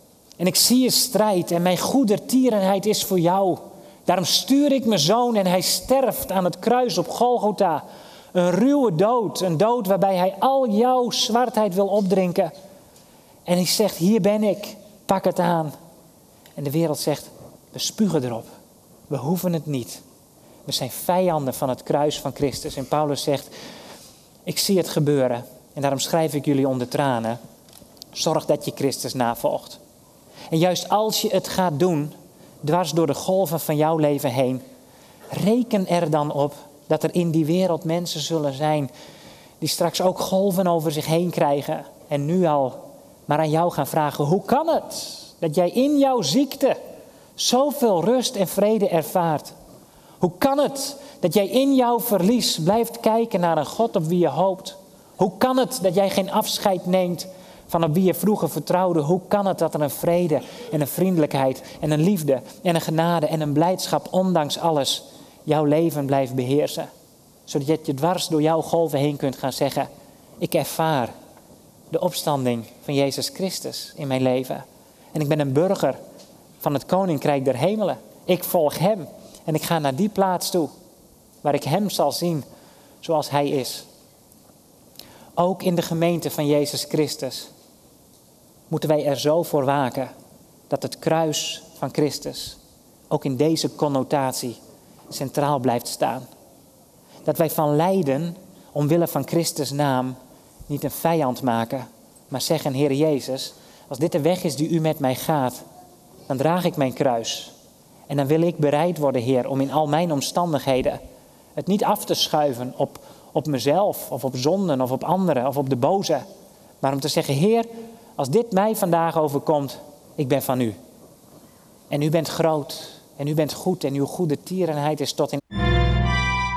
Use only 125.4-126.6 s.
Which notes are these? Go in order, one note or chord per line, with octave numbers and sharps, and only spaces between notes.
B1 G#2 B2 E3 F4 A6
G5 B5 D6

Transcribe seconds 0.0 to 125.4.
En ik zie je strijd. En mijn goedertierenheid is voor jou. Daarom stuur ik mijn zoon en hij sterft aan het kruis op Golgotha. Een ruwe dood, een dood waarbij hij al jouw zwartheid wil opdrinken. En hij zegt, hier ben ik, pak het aan. En de wereld zegt, we spugen erop. We hoeven het niet. We zijn vijanden van het kruis van Christus. En Paulus zegt, ik zie het gebeuren. En daarom schrijf ik jullie onder tranen. Zorg dat je Christus navolgt. En juist als je het gaat doen, dwars door de golven van jouw leven heen, reken er dan op dat er in die wereld mensen zullen zijn die straks ook golven over zich heen krijgen en nu al maar aan jou gaan vragen: hoe kan het dat jij in jouw ziekte zoveel rust en vrede ervaart? Hoe kan het dat jij in jouw verlies blijft kijken naar een God op wie je hoopt? Hoe kan het dat jij geen afscheid neemt van op wie je vroeger vertrouwde? Hoe kan het dat er een vrede en een vriendelijkheid en een liefde en een genade en een blijdschap, ondanks alles, jouw leven blijft beheersen? Zodat je dwars door jouw golven heen kunt gaan zeggen: Ik ervaar de opstanding van Jezus Christus in mijn leven. En ik ben een burger van het Koninkrijk der Hemelen. Ik volg Hem en ik ga naar die plaats toe waar ik Hem zal zien zoals Hij is. Ook in de gemeente van Jezus Christus moeten wij er zo voor waken dat het kruis van Christus ook in deze connotatie centraal blijft staan. Dat wij van lijden omwille van Christus naam niet een vijand maken, maar zeggen: Heer Jezus, als dit de weg is die u met mij gaat, dan draag ik mijn kruis. En dan wil ik bereid worden, Heer, om in al mijn omstandigheden het niet af te schuiven op, op mezelf of op zonden of op anderen of op de boze. Maar om te zeggen, Heer, als dit mij vandaag overkomt, ik ben van u. En u bent groot en u bent goed en uw goede tierenheid is tot in